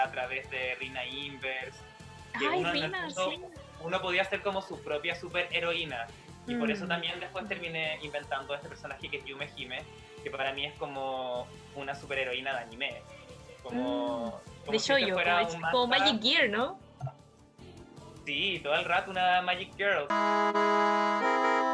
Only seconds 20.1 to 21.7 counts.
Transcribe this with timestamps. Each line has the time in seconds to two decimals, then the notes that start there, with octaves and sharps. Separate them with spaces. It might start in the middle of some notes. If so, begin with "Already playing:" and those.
Already playing: G#3 E4 G#4
20.54 G#3 E4 G#4
21.20 C4 E4 G#4 A#4
21.43 A#4